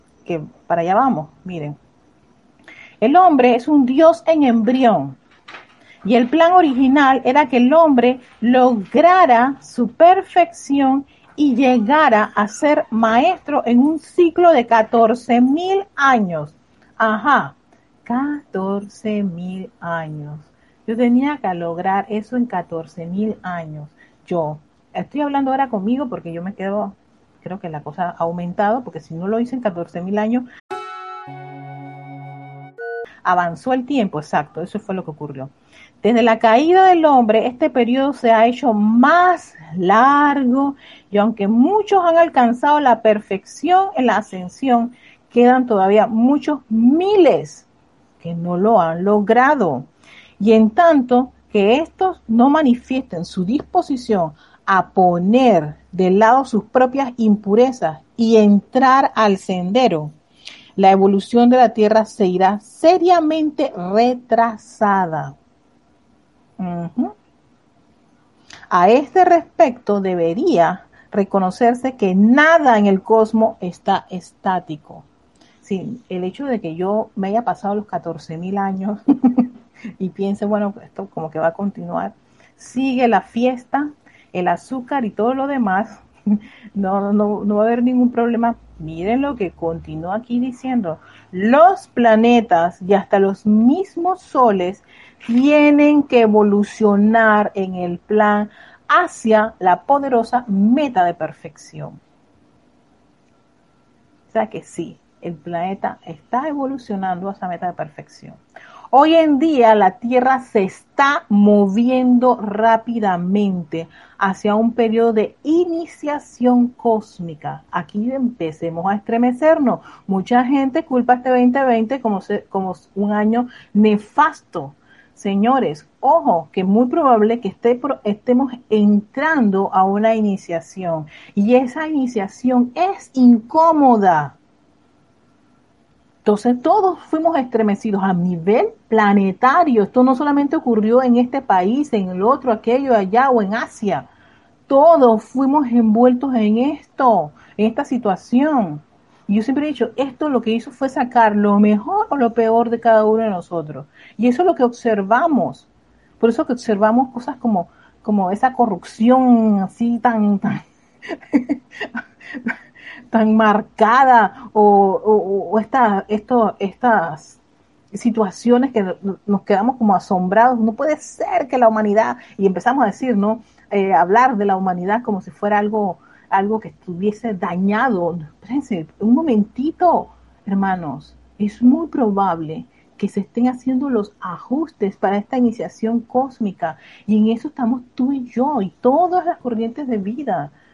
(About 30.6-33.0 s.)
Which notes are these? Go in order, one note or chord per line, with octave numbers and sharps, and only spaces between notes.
F#4 G#4 E6
C#3 F#5
A#4 F5 F#6